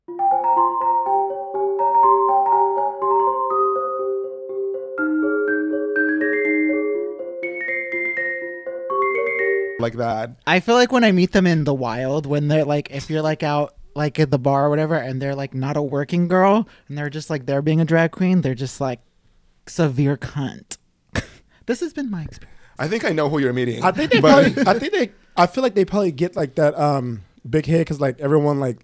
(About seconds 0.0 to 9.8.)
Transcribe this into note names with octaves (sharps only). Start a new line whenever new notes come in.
F4
G5
C5 G#5
A#5
F4 C6
C5 A#5
G4 G5
C#5
G4 G#5
C#5 A#5
A#5
G4 C6
C#5 G5
A#5
G4 G#5
C#5 G#5
G4 C6
A#5
C6
C5
G4 D#6
C5
G4
C5
G4
C5
D#4 F6
G#4 C#5
D#4 G6
G#4 C#5
D#4 G6
G#6
G#4 C#5 A#6
C7
D#4 C7
G#4 C#5
F4
C5
F4 C#7
A#6
C5 C7
F4 C7
C7
C5 A#6
F4
C5
G4 C#6
C7
A#4 C#5 C#7
C7
G4 A#6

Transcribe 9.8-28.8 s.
like that. I feel like when I meet them in the wild, when they're like, if you're like out like at the bar or whatever, and they're like not a working girl, and they're just like they're being a drag queen, they're just like severe cunt. this has been my experience. I think I know who you're meeting. I think they but probably. I think they. I feel like they probably get like that um big hit because like everyone like